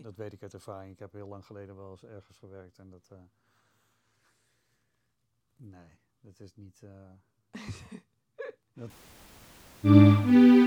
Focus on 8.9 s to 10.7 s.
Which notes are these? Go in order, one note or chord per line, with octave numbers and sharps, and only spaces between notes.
G#2 D4 D6
B3 G4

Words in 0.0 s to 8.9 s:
Dat weet ik uit ervaring. Ik heb heel lang geleden wel eens ergens gewerkt en dat. eh, nee, dat is niet. eh, dat